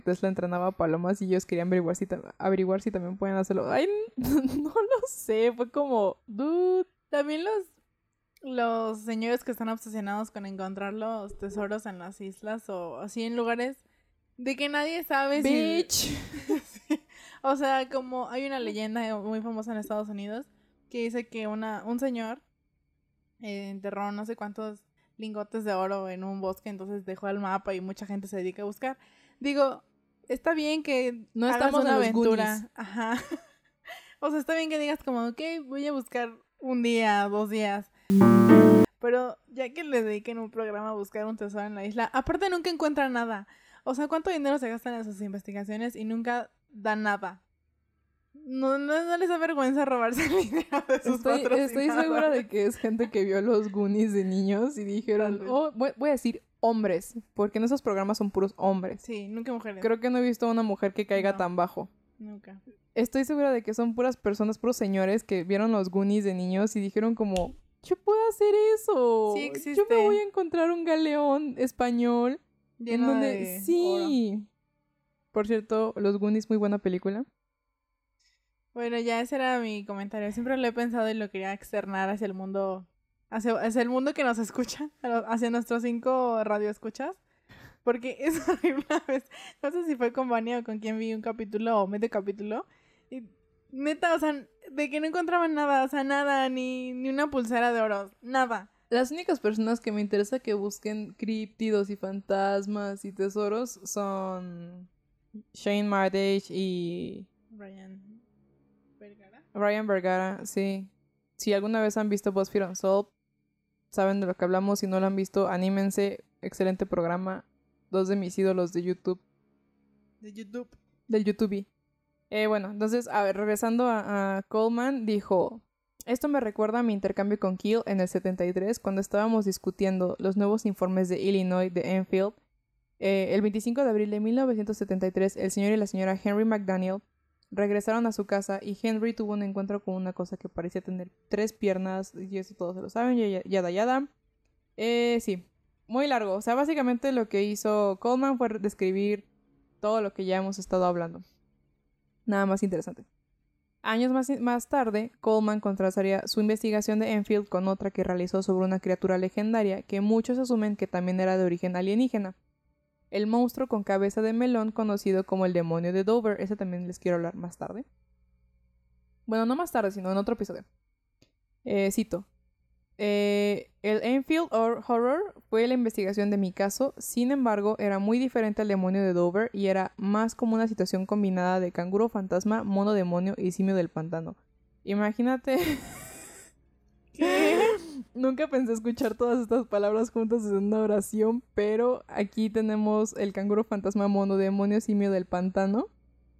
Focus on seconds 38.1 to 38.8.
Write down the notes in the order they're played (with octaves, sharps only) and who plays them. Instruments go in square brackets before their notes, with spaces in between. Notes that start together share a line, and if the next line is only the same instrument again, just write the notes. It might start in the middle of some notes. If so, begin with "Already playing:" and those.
Already playing: [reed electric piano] G3
[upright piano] A#2
A3 D#4